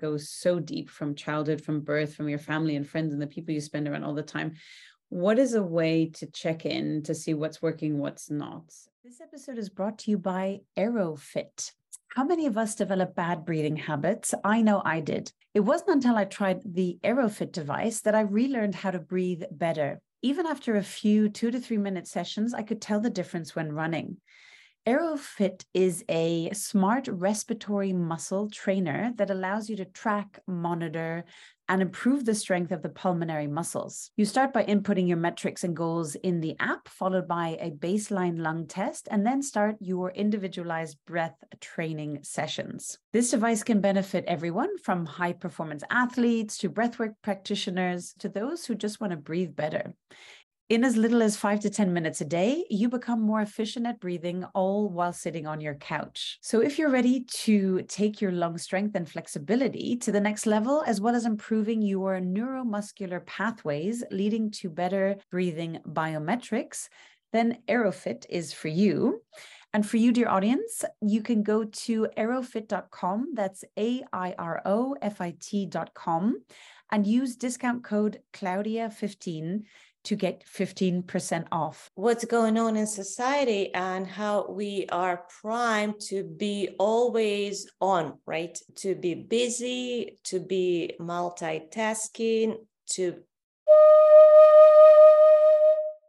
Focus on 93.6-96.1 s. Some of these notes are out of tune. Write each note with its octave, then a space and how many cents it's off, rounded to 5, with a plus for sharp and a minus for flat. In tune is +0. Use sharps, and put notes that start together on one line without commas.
D#5 -20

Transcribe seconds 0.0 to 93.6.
go so deep from childhood from birth from your family and friends and the people you spend around all the time what is a way to check in to see what's working, what's not? This episode is brought to you by Airofit. How many of us develop bad breathing habits? I know I did. It wasn't until I tried the Airofit device that I relearned how to breathe better. Even after a few two to three minute sessions, I could tell the difference when running. Airofit is a smart respiratory muscle trainer that allows you to track, monitor, and improve the strength of the pulmonary muscles. You start by inputting your metrics and goals in the app, followed by a baseline lung test, and then start your individualized breath training sessions. This device can benefit everyone from high performance athletes to breathwork practitioners to those who just want to breathe better. In as little as five to 10 minutes a day, you become more efficient at breathing, all while sitting on your couch. So, if you're ready to take your lung strength and flexibility to the next level, as well as improving your neuromuscular pathways leading to better breathing biometrics, then Airofit is for you. And for you, dear audience, you can go to airofit.com. That's A I R O F I T.com and use discount code Claudia15 to get 15% off. What's going on in society and how we are primed to be always on, right? To be busy, to be multitasking, to